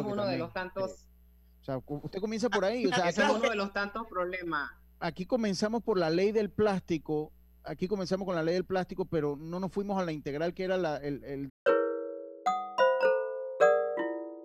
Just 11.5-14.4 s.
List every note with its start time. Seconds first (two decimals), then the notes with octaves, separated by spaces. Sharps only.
11.66 E4 G#4 A#4 B4 C#5
12.46 F#5 D#6
12.78 C5 E5 B5
13.01 A4 C5 A#5
13.60 G#4 A#4 D5 F#5 D#6
13.97 E4 F4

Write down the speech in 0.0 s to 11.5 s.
es uno de los tantos. O sea, usted comienza por ahí. O sea, Ese es uno de los tantos problemas. Aquí comenzamos por la ley del plástico aquí comenzamos con la ley del plástico, pero no nos fuimos a la integral que era el,